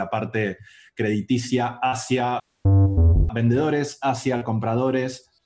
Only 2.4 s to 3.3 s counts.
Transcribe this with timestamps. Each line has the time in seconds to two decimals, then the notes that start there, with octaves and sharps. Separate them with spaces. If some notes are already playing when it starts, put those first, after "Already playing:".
2.65 G2
2.97 E2
3.15 G1